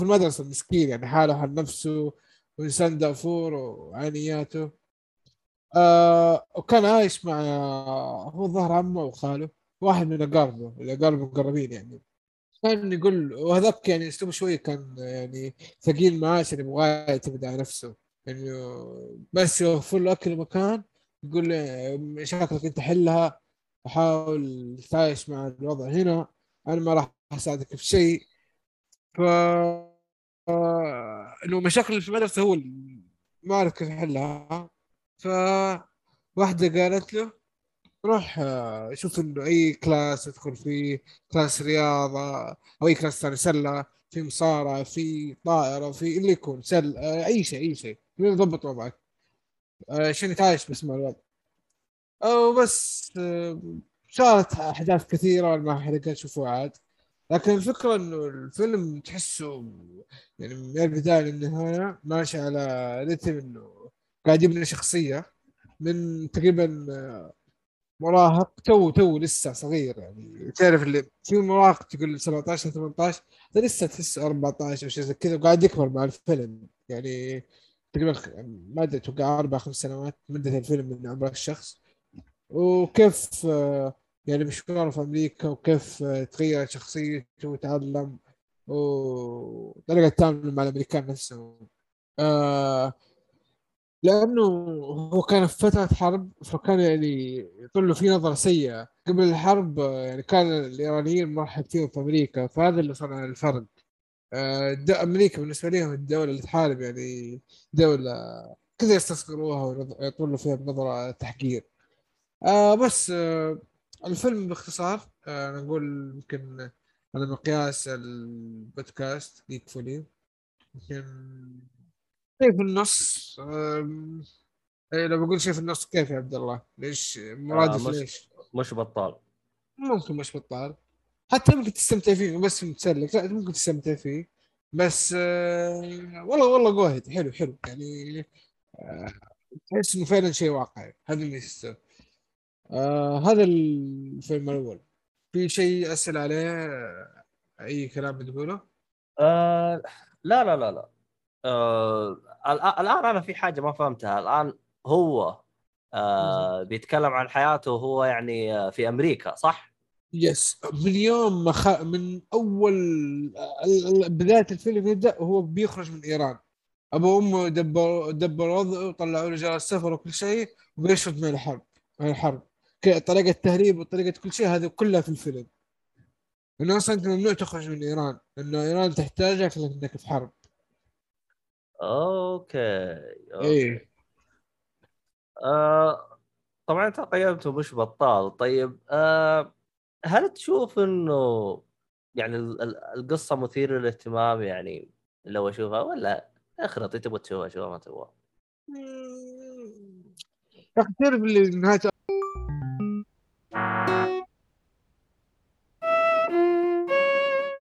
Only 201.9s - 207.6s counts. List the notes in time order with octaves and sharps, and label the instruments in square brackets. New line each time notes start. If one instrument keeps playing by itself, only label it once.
[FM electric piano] G4
D6
B1
D3
C3
G#3
[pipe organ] A2 F#3 A#3
[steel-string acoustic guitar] F#4
[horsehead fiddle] E5
F4
C#5